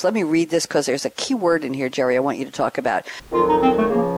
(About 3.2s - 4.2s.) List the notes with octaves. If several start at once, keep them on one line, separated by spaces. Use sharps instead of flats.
F2 D#3 F#3 F4
D#4
C4
A3
C#2 C#3 F3 A#3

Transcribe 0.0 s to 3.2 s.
Let me read this because there's a key word in here, Jerry, I want you to talk about.